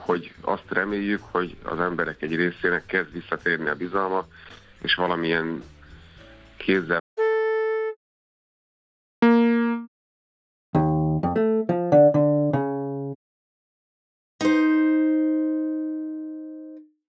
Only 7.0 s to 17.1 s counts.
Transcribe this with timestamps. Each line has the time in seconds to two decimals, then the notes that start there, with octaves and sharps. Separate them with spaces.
7.17 A4
9.22 A#3
10.75 D#2
11.23 F2
11.36 A3
11.69 F3
11.92 D3
12.14 D3
12.53 C#3
14.41 D#4 C5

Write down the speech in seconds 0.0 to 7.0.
hogy azt reméljük, hogy az emberek egy részének kezd visszatérni a bizalma, és valamilyen kézzel